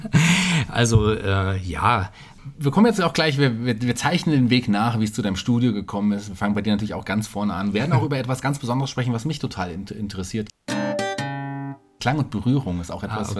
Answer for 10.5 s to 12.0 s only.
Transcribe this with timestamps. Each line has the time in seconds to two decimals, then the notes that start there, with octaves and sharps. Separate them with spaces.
10.68 G#2 C3 D4
10.99 G4
11.18 C#3